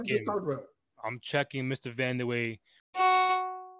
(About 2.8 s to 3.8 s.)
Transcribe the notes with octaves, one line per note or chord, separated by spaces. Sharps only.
F#4